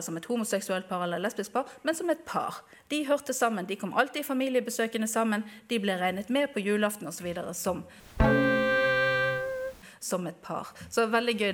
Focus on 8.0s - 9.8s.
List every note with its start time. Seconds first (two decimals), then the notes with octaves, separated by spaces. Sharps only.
8.20 C3 A3 C#4 G4 C5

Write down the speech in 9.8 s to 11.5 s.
som et par. Så veldig gøy